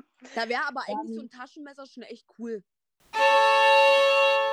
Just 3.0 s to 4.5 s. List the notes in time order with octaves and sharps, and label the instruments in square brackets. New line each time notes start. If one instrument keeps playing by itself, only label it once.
[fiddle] A4 C#5